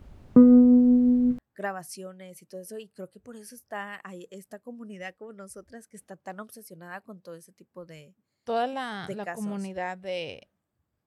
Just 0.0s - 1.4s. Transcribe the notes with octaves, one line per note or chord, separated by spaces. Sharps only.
B3